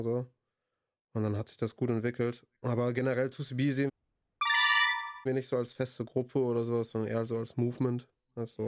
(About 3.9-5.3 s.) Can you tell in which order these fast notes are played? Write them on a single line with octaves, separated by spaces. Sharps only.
D6 A#5 A6 B5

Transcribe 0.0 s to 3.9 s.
so. Und dann hat sich das gut entwickelt. Aber generell 2CB sehen